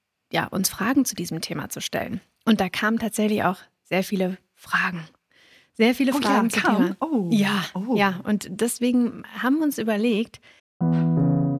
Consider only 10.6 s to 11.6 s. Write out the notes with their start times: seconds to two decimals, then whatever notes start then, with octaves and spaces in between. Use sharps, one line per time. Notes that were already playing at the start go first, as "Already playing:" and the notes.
10.81 E3 B3
11.17 C#3